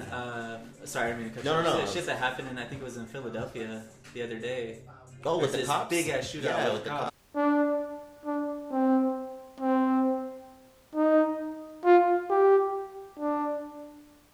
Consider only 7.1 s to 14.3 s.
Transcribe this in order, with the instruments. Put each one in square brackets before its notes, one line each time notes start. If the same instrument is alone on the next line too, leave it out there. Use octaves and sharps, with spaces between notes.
[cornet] D4
D4
C4
C4
D#4
F4
G4
D4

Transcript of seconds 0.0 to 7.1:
Uh, sorry, I mean, to cut No, off. no, no. That shit that happened in I think it was in Philadelphia the other day. Oh, with the cops, big-ass shootout Yeah, with with the cops.